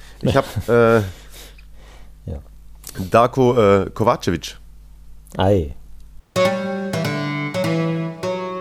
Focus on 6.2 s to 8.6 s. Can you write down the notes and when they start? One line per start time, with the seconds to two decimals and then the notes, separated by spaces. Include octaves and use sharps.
6.36 F#3
6.45 G3
6.93 E3
7.05 D3
7.54 F#3
7.64 E3
8.23 F#3